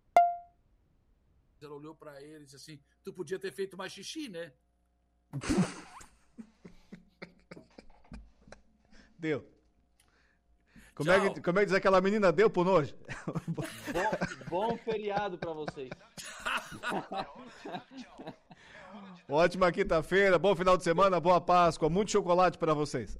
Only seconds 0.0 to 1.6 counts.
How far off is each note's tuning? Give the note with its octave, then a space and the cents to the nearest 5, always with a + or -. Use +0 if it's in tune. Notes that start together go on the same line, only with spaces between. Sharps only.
F5 +0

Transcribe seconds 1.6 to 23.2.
Ela olhou para ele e disse assim: Tu podia ter feito mais xixi, né? Deu. Como é, que, como é que diz aquela menina? Deu pro nojo? Bom, bom feriado pra vocês. Ótima quinta-feira, bom final de semana, boa Páscoa, muito chocolate pra vocês.